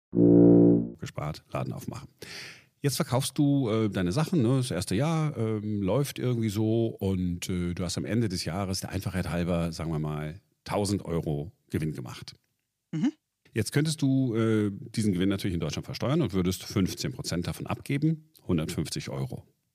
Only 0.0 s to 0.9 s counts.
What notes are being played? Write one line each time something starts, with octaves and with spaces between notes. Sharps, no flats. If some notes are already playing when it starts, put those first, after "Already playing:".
A#1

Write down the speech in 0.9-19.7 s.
gespart, Laden aufmachen. Jetzt verkaufst du äh, deine Sachen, ne? das erste Jahr ähm, läuft irgendwie so und äh, du hast am Ende des Jahres der Einfachheit halber, sagen wir mal, 1000 Euro Gewinn gemacht. Jetzt könntest du äh, diesen Gewinn natürlich in Deutschland versteuern und würdest 15 Prozent davon abgeben, 150 Euro.